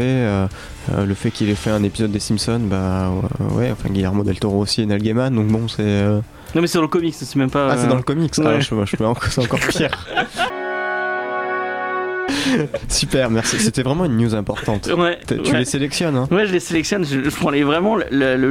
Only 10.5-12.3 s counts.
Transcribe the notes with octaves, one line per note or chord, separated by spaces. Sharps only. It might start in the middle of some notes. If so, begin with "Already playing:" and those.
Already playing: C#3 G#3 C#4 F#4
B2 G#3 C#4